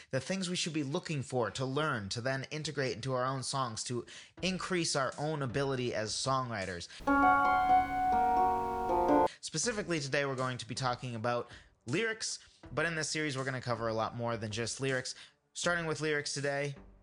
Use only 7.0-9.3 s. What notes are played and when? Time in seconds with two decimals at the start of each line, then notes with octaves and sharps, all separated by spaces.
7.07 C#4
7.22 F#5
7.45 C6
7.69 F#5
8.12 A#3
8.37 F#4
8.89 F3
9.08 D3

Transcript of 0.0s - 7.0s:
The things we should be looking for to learn to then integrate into our own songs to increase our own ability as songwriters.